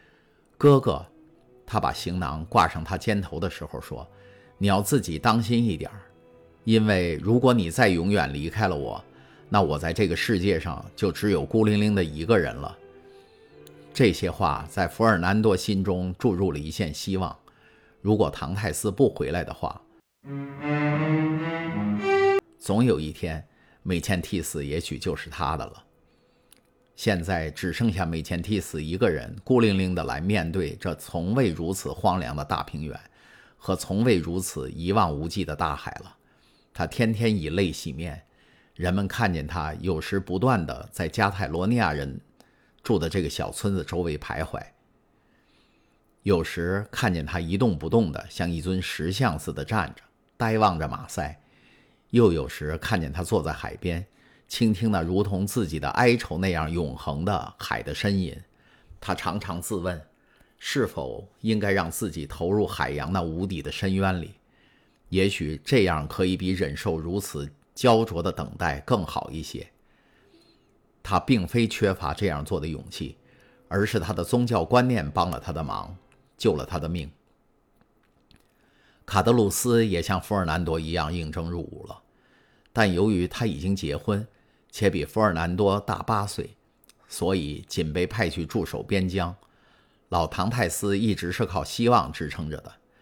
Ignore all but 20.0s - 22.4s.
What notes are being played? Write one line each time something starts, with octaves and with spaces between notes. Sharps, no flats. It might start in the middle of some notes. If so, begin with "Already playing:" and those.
C#3
D3
D#3
E3
G#2
G4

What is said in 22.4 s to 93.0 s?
总有一天，美茜蒂斯也许就是他的了。现在只剩下美茜蒂斯一个人，孤零零的来面对这从未如此荒凉的大平原，和从未如此一望无际的大海了。他天天以泪洗面，人们看见他有时不断的在加泰罗尼亚人住的这个小村子周围徘徊。有时看见他一动不动的，像一尊石像似的站着，呆望着马赛；又有时看见他坐在海边，倾听那如同自己的哀愁那样永恒的海的呻吟。他常常自问，是否应该让自己投入海洋那无底的深渊里？也许这样可以比忍受如此焦灼的等待更好一些。他并非缺乏这样做的勇气，而是他的宗教观念帮了他的忙。救了他的命。卡德鲁斯也像福尔南多一样应征入伍了，但由于他已经结婚，且比福尔南多大八岁，所以仅被派去驻守边疆。老唐泰斯一直是靠希望支撑着的。